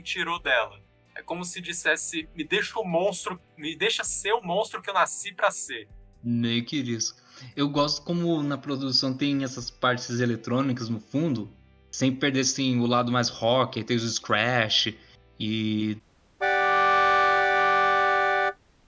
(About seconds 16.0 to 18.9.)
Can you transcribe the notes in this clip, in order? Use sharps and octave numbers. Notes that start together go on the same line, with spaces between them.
G4 D5 F#5 D6